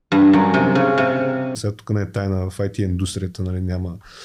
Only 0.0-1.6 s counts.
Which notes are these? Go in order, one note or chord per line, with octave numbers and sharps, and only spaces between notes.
G2
F#2
C3
C#3
C3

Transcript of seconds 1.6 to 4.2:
сега тук не е тайна в IT индустрията, нали, няма